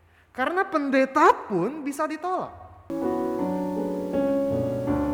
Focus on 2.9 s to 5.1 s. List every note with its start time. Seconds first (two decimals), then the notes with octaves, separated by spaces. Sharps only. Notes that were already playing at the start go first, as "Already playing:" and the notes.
Already playing: E3 C#4
3.02 B3 F#4
3.39 F#3 D4
3.76 A3 C#4 G#4 B4
4.13 C#2 C#4
4.50 B2 A3 D4
4.87 D2 D4